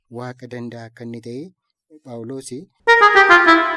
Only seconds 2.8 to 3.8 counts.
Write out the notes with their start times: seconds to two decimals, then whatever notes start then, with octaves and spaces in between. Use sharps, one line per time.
2.88 A#4
3.02 G#4
3.16 G4
3.30 F4
3.47 E4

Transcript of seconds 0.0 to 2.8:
waaqa danda'a akka inni ta'e Paawuloos